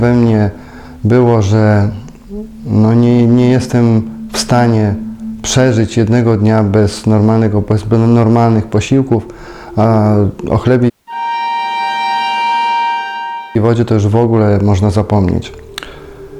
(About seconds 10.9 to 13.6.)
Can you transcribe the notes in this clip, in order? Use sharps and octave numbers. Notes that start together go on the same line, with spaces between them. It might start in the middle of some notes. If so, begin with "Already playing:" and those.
G5 A#5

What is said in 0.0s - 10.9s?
we mnie było, że no nie, nie jestem w stanie przeżyć jednego dnia bez, normalnego, bez normalnych posiłków, a o chlebie